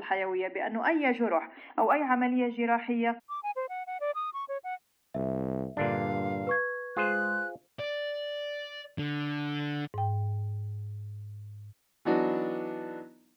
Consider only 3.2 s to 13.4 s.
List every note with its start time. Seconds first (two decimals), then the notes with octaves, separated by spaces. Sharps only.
3.29 D6
3.43 G#5
3.56 C5
3.69 F#5
3.87 F#5
4.00 D5
4.15 D#6
4.33 C#6
4.48 C#5
4.64 F#5
5.14 C2 E5
5.77 G2 A#2 D3 D4 F5
6.47 B4 C#6 G#6
6.97 G#3 F4 G#4 C5 F#6
7.80 D5
8.98 D3
9.94 G#2 G5
12.05 E3 F#3 B3 D4 D#4 F#4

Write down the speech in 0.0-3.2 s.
الحيوية بأنه أي جرح أو أي عملية جراحية